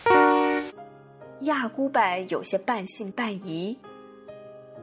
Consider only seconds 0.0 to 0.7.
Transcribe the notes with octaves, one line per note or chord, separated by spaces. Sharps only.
D4 F#4 A#4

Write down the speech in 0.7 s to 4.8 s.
亚古拜有些半信半疑。